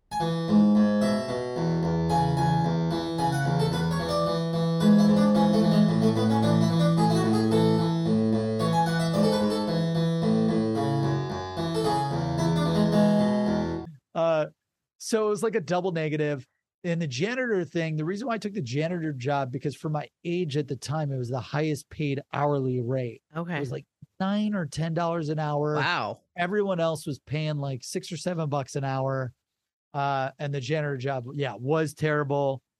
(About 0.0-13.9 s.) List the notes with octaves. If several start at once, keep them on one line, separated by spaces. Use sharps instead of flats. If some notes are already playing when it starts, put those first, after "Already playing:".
G#5
E3
G#2
G#2
B2 E5
B2
E2
E2
C#3 G#5
E2 G#5
E2
E3
C#3 G#5
F#5
E2
A4
E2 B4
C#5
E3
D5
E3
E3
G#2 B4
E4
G#2
D4
E3 C#4
A3
E3
G#3
A2
A3
A2 B3
C#4
E3 D4
E4
E3
D4
A2 G#4
E4
F#4
A2
G#4
E3 A4
E3
A2
A2
E3 C#5
G#5
E3 F#5
E5
G#2 D5
A4
B4
G#2
A4
E3
E3
A2
A2
C#3
F#2
F#2
E3
A4
C#3 G#4
E2
E2 E4
D4
E3
G#3
B2 G#3
B2
E2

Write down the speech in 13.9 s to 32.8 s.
Uh, so it was like a double negative. And the janitor thing, the reason why I took the janitor job because for my age at the time, it was the highest paid hourly rate. Okay, it was like nine or ten dollars an hour. Wow. Everyone else was paying like six or seven bucks an hour. Uh, and the janitor job, yeah, was terrible